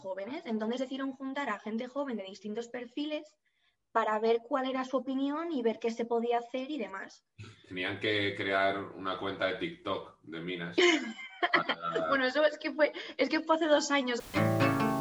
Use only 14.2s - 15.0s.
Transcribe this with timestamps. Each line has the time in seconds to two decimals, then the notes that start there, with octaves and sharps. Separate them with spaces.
14.34 A2 E3 G3 C6
14.60 C#3 A#3 C#4 G4 A4 A5
14.80 A3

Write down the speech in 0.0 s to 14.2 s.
jóvenes. Entonces decidieron juntar a gente joven de distintos perfiles para ver cuál era su opinión y ver qué se podía hacer y demás. Tenían que crear una cuenta de TikTok de minas. bueno, eso es que fue, es que fue hace dos años,